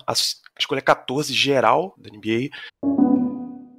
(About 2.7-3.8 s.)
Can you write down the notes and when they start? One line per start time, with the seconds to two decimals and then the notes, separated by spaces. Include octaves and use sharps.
2.83 C#4
2.98 B3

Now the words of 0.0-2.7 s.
A, a escolha 14 geral da NBA,